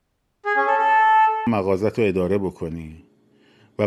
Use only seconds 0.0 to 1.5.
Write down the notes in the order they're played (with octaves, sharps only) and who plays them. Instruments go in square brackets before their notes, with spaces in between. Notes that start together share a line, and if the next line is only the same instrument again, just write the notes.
[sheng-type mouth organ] G#4
C#4
A4
A4